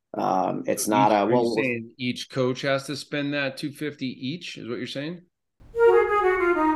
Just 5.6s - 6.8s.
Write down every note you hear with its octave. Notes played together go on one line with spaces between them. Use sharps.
A#4
F#4
G#4
G#4
F#4
F4
D#4